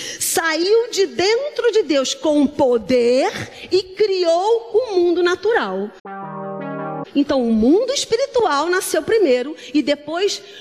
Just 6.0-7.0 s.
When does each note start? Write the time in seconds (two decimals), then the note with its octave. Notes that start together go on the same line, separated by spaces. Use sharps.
6.05 G3
6.22 D#3
6.41 D#3
6.59 C#4
6.77 G3